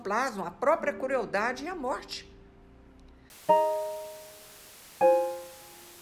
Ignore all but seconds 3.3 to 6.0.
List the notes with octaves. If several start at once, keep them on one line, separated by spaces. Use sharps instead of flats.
G#4 D#5 A#5
F4 C5 G#5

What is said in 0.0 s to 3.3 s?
plasmam a própria crueldade e a morte.